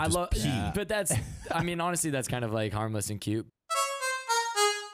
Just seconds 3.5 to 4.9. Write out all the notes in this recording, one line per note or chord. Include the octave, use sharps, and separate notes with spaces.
E5
C#5
C5
A#4
G#4